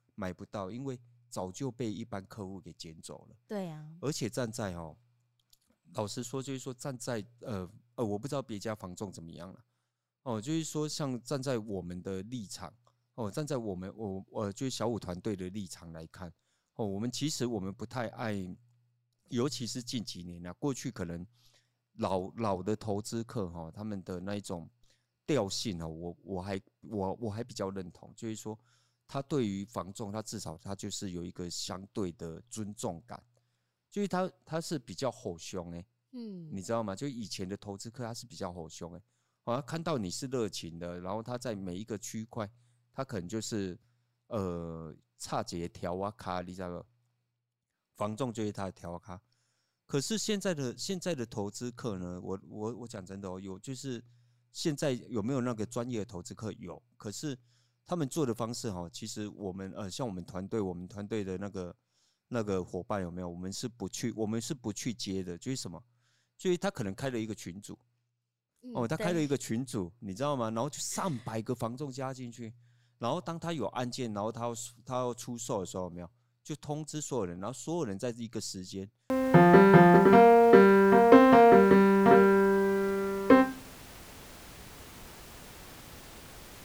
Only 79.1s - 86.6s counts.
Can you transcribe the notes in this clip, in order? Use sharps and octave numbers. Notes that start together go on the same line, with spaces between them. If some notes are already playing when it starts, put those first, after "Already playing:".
Already playing: C4
F3
G3
F3
G3
G3
A#3
G3
A#3
C4
A#3
G3
G3
A#3
G3
C4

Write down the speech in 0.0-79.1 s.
买不到，因为早就被一般客户给捡走了。对呀。而且站在哦，老实说，就是说站在呃呃，我不知道别家房仲怎么样了。哦，就是说像站在我们的立场，哦，站在我们我我就是小五团队的立场来看，哦，我们其实我们不太爱。尤其是近几年啊，过去可能老老的投资客哈，他们的那一种调性啊，我我还我我还比较认同，就是说他对于房仲，他至少他就是有一个相对的尊重感，就是他他是比较吼凶哎，嗯，你知道吗？就以前的投资客他是比较吼凶哎，好像看到你是热情的，然后他在每一个区块，他可能就是呃差节条啊卡，你知道吗？房仲就是他的条卡，可是现在的现在的投资客呢？我我我讲真的哦，有就是现在有没有那个专业的投资客？有，可是他们做的方式哈，其实我们呃，像我们团队，我们团队的那个那个伙伴有没有？我们是不去，我们是不去接的，就是什么？就是他可能开了一个群组，哦，他开了一个群组，你知道吗？然后就上百个房仲加进去，然后当他有案件，然后他要他要出售的时候，有没有？就通知所有人，然后所有人在这一个时间，